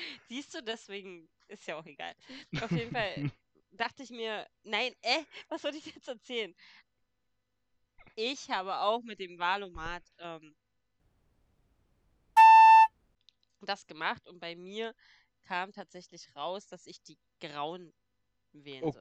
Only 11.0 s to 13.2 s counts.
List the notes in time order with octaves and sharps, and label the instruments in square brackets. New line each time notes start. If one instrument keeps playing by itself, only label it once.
[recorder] A5